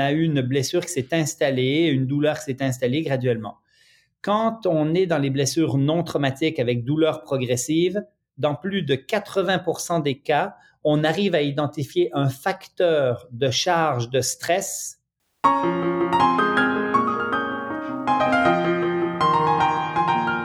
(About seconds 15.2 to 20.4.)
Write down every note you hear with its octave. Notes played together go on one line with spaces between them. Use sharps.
C#4 A#5 C#6
F3
F3
F3
A#5
C4 G#5 C6
G#3 D#6 G6
C4 F6 G#6
G#3
A#2 C#6
D#6
A#3
F6
C#4 D#6 G6
C#4
D#4
C3
C4 G#5 C6
D#5 G5
C4
F5
F3 D#5 G5
F3
F3
F3
D#3 C6
A#5
D#3
G#5
D#3 G5 A#5
D#3
F3 G#5 C6
G5 A#5
A#2
F6